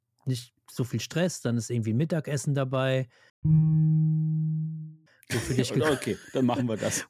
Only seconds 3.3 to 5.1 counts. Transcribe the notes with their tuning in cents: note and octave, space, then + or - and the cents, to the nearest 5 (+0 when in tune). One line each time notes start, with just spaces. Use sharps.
D#3 +15